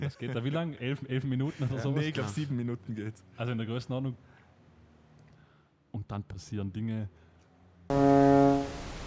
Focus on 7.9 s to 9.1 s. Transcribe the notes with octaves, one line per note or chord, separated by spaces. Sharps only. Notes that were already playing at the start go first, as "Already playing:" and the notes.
Already playing: C#3